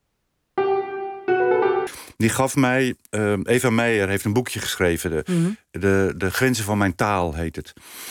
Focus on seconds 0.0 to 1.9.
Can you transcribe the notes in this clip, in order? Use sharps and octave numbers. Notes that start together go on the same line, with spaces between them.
G4
F#4
B4
A4
G4